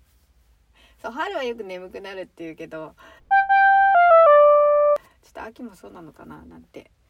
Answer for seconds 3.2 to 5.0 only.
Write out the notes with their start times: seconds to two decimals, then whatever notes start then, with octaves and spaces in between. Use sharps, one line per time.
3.31 G5
3.49 G5
3.95 F5
4.11 E5
4.26 D5